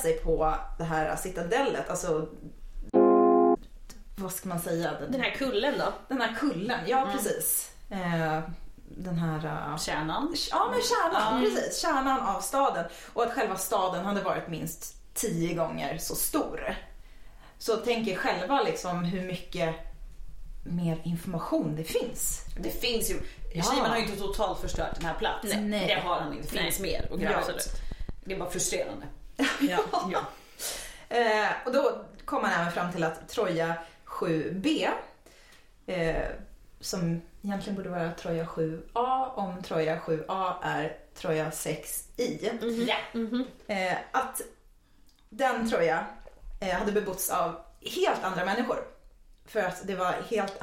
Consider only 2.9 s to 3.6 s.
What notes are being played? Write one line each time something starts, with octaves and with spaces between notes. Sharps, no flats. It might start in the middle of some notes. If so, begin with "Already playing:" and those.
G#3 C4 F4 G#4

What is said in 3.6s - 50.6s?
vad ska man säga? Den, Den här kullen då? den här kullen, ja precis. Den här... eh, kärnan. Ja men kärnan, precis. Kärnan av staden. Och att själva staden hade varit minst tio gånger så stor. Så tänk er själva liksom hur mycket mer information det finns. Det finns ju, Ja. Har ju inte totalt förstört den här platsen. Nej. Det har han inte, det finns mer att gräva Ja. Det är bara frustrerande. Ja. Ja. Eh, och då kom man även fram till att Troja 7B, eh, som egentligen borde vara Troja 7A, om Troja 7A är Troja 6I. Ja. Eh, att den Troja eh, hade bebotts av helt andra människor. För att det var helt